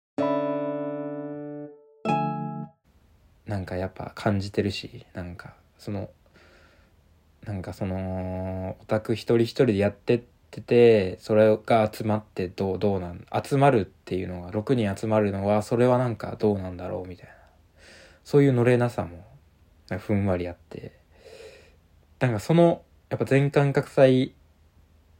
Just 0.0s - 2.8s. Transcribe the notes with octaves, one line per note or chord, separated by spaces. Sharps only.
D3 C#4 E5 B5
D3 F3 A3 E5 G#5